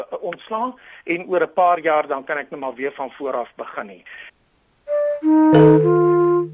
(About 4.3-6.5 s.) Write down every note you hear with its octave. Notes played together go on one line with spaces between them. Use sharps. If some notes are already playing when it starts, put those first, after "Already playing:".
D5
D#4
D#3 A4
F4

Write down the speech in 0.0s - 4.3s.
ontslaan en oor 'n paar jaar dan kan ek net nou maar weer van voor af begin nie.